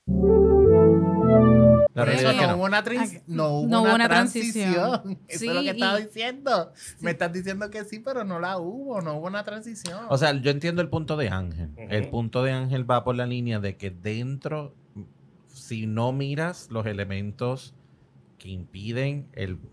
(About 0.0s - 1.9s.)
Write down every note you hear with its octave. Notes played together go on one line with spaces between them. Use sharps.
D2 C3 F#3
G4
A4
G4
A4
G4
F#2 E3 A3 A4
E2 B2 A3 E5
D5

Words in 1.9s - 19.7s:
La realidad eso es que no no. hubo una, trans- no hubo no una, hubo una transición. transición. Eso Sí, es lo que estaba y- diciendo. Me estás diciendo que sí, pero no la hubo. No hubo una transición. O sea, yo entiendo el punto de Ángel. El punto de Ángel va por la línea de que dentro, si no miras los elementos que impiden el,